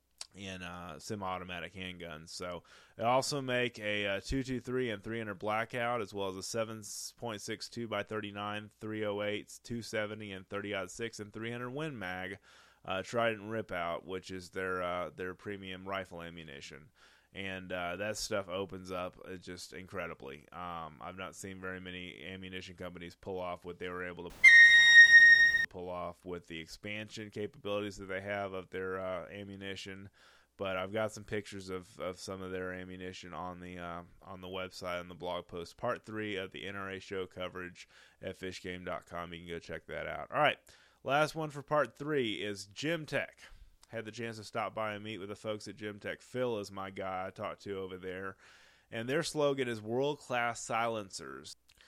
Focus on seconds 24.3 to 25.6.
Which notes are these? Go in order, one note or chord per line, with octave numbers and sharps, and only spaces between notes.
C7
A#6